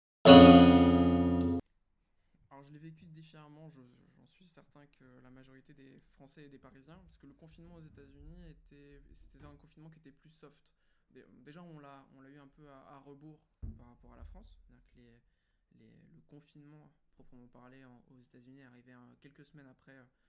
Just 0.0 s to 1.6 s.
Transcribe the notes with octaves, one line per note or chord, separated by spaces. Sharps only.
F2 C#3 C#5 F#5 D#6